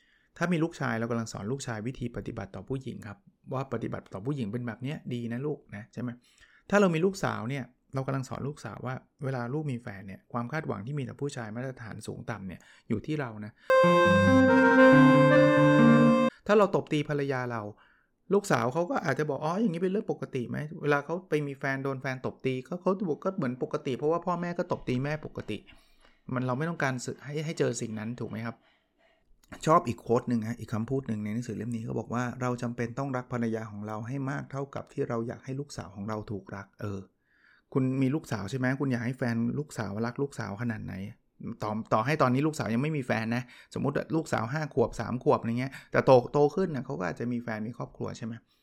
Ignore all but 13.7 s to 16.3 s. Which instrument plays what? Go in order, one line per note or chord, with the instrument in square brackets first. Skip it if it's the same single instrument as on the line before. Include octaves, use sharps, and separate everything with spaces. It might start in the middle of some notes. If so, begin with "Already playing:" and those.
Already playing: [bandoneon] C5
[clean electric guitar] F3
G2
C4
[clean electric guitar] C4 [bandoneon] A#4
[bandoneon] C5
A#4
[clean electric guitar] C4
[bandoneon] C5
[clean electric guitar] D3
D3
[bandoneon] D5
[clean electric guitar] D4 [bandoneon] C5
[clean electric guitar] D3
A#3
A#3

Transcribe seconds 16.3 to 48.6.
ถ้าเราตบตีภรรยาเราลูกสาวเขาก็อาจจะบอกอ๋ออย่างนี้เป็นเรื่องปกติไหมเวลาเขาไปมีแฟนโดนแฟนตบตีเขาเขาบอกก็เหมือนปกติ เพราะว่าพ่อแม่ก็ตบตีแม่ปกติมันเราไม่ต้องการให้ให้เจอสิ่งนั้นถูกไหมครับชอบอีกโค้ดหนึ่งนะอีกคำพูดหนึ่งในหนังสือเล่มนี้เขาบอกว่าเราจำเป็นต้องรักภรรยาของเราให้มากเท่ากับที่เราอยากให้ลูกสาวของเราถูกรักเออคุณมีลูกสาวใช่ไหมคุณอยากให้แฟนลูกสาวรักลูกสาวขนาดไหน ต่อต่อให้ตอนนี้ลูกสาวยังไม่มีแฟนนะ สมมติลูกสาว5ขวบ 3 ขวบอะไรเงี้ยแต่โตโตขึ้นนะเขาก็อาจจะมีแฟนมีครอบครัวใช่ไหม